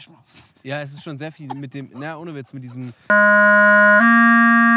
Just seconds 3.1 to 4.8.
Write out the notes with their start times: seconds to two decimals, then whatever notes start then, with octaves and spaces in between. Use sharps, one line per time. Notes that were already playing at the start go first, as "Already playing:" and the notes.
Already playing: G#3
4.00 A#3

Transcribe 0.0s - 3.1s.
ja, es ist schon sehr viel mit dem, na, ohne Witz, mit diesem